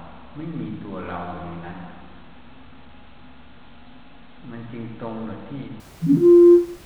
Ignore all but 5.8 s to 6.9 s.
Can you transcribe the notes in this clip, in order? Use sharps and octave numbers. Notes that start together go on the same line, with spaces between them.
E3
C#4
D#3
F4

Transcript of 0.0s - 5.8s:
ไม่มีตัวเราอย่นั้นมันจึงตรงกับที่